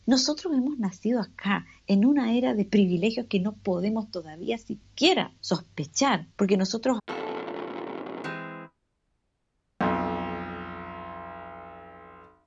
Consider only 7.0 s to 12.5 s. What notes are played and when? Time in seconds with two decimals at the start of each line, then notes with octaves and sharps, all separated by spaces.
7.09 B1 F2 A4
8.24 E3 G#3 C4
9.81 B1 F2